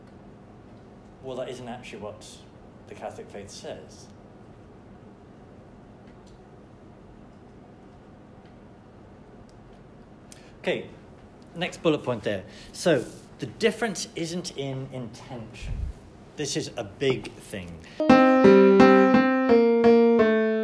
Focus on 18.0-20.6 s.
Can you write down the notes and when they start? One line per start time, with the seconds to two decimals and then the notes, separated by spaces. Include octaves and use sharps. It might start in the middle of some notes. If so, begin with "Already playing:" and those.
Already playing: D#4
18.09 C4
18.44 G3
18.80 C4
19.14 C4
19.49 A#3
19.84 A#3
20.19 A3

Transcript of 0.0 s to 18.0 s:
Well, that isn't actually what the Catholic faith says. Okay, next bullet point there. So, the difference isn't in intention. This is a big thing.